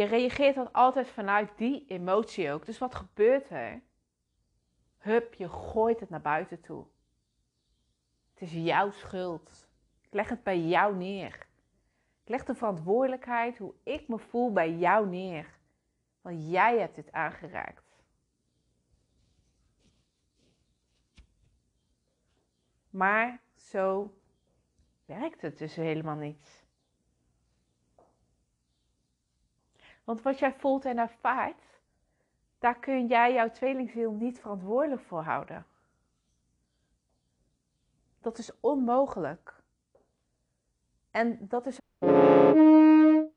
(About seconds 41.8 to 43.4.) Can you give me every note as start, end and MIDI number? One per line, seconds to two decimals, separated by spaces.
42.03 42.53 44
42.03 42.53 50
42.03 42.53 53
42.03 42.53 61
42.03 42.53 68
42.53 43.20 63